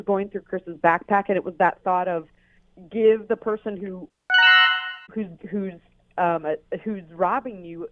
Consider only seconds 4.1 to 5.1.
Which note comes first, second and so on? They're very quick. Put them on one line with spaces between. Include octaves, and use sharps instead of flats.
F#5 F#6 A#5 E6 C6